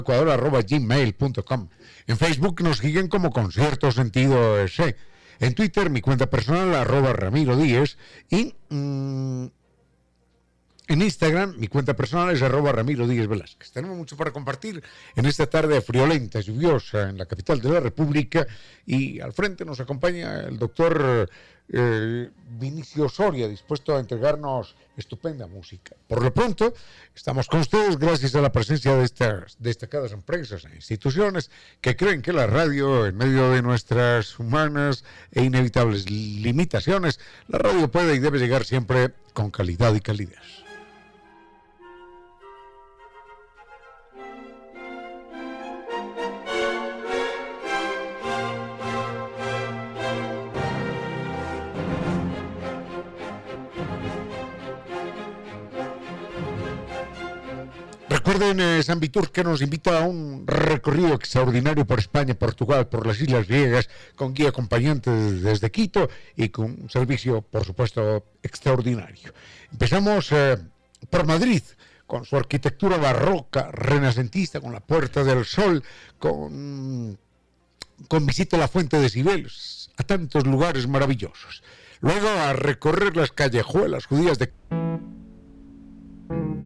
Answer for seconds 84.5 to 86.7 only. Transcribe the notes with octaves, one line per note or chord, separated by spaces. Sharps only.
E3 F3 A3 C#4
D#2 C#3 E3 F3 G#3
D#3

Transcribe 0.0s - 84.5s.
ecuador arroba gmail.com. En Facebook nos siguen como con cierto sentido ese. En Twitter mi cuenta personal arroba Ramiro Díez y mm, en Instagram, mi cuenta personal es arroba Ramiro Díez Velázquez. Tenemos mucho para compartir en esta tarde friolenta, lluviosa en la capital de la República y al frente nos acompaña el doctor eh, Vinicio Soria, dispuesto a entregarnos estupenda música. Por lo pronto, estamos con ustedes gracias a la presencia de estas destacadas empresas e instituciones que creen que la radio, en medio de nuestras humanas e inevitables limitaciones, la radio puede y debe llegar siempre con calidad y calidez. Recuerden eh, San Vitur que nos invita a un recorrido extraordinario por España, Portugal, por las Islas Griegas, con guía acompañante desde Quito y con un servicio, por supuesto, extraordinario. Empezamos eh, por Madrid con su arquitectura barroca, renacentista, con la Puerta del Sol, con, con visita a la Fuente de Cibeles, a tantos lugares maravillosos. Luego a recorrer las callejuelas judías de